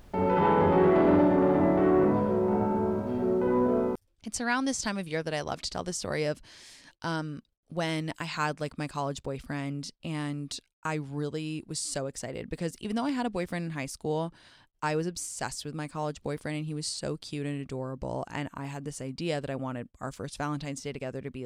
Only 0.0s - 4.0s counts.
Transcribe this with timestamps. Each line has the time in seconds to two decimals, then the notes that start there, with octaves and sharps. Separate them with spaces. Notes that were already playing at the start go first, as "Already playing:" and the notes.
0.14 F#2 A4
0.30 B4
0.37 E3 G#3
0.45 A4
0.60 F#2 G#4
0.72 F#4
0.84 E3 G#3 E4
0.96 D4
1.07 F#2 D4
1.19 D4
1.31 D3 F#3 C#4
1.42 D4
1.54 F#2 E4
1.77 D3 F#3 F#4
2.01 G#2 B4
2.24 F#3 A3
2.47 G#2 A4
2.71 F#3 A3
2.95 B2
3.18 F#3 A3
3.41 B2 B4
3.65 F#3 A3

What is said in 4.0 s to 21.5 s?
It's around this time of year that I love to tell the story of um, when I had like my college boyfriend and I really was so excited because even though I had a boyfriend in high school, I was obsessed with my college boyfriend and he was so cute and adorable. And I had this idea that I wanted our first Valentine's Day together to be